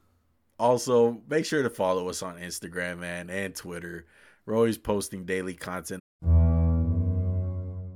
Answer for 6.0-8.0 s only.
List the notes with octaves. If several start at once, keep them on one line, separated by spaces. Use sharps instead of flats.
E2
F#2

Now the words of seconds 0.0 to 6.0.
Also, make sure to follow us on Instagram, man, and Twitter. We're always posting daily content.